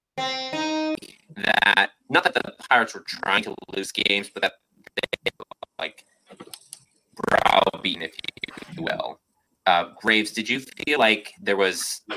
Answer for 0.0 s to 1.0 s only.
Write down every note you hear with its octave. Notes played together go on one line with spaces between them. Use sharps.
C4
D#4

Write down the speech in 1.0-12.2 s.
that not that the Pirates were trying to lose games, but that they like browbeaten, if you will. Uh, Graves, did you feel like there was